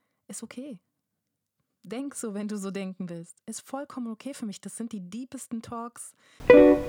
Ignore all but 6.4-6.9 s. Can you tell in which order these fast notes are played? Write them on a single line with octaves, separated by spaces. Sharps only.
B4 D4 F#4